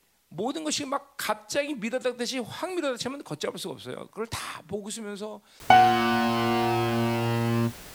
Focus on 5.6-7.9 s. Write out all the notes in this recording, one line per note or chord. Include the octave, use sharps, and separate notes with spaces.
A#2 F#5